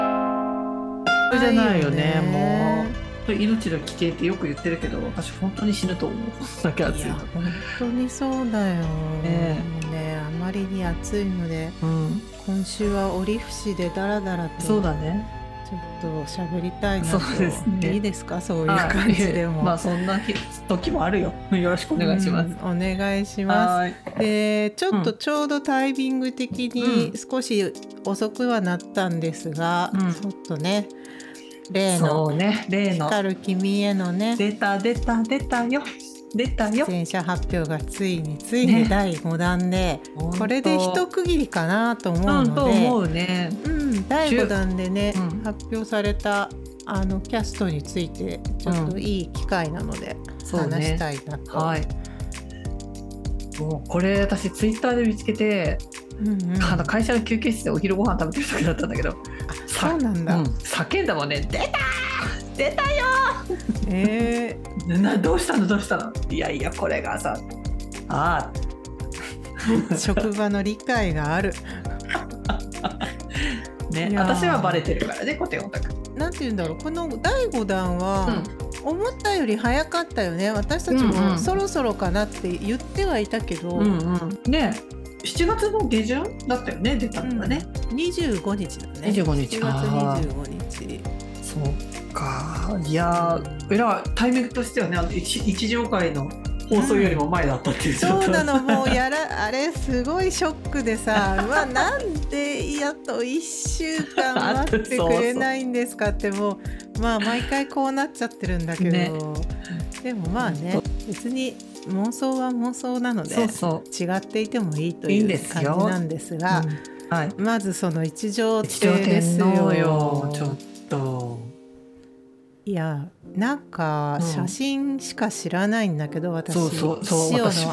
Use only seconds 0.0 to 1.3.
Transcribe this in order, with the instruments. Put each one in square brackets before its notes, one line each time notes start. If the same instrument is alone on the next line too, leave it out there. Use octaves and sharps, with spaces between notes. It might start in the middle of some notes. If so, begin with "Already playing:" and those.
Already playing: [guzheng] G#3 C4 F4 [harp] E5
[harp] F5